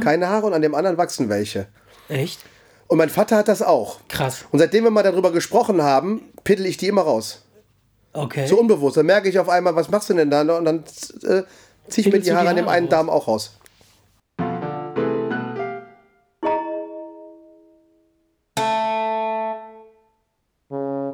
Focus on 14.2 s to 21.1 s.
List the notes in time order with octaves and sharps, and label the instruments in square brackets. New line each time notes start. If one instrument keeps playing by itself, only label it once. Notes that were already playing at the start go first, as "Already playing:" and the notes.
[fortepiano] F2 B2 F4
D3 F3
C3 E3 A3 G#4 A4 B4
B2 A3 F#6
G4 F5
[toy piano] E4 G#4 D#5 A#5
[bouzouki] A3
[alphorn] C#3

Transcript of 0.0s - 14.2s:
keine Haare und an dem anderen wachsen welche. Echt? Und mein Vater hat das auch. Krass. Und seitdem wir mal darüber gesprochen haben, pittel ich die immer raus. Okay. So unbewusst. Dann merke ich auf einmal, was machst du denn da? Und dann äh, ziehe ich mir die Haare an dem einen Daumen auch raus.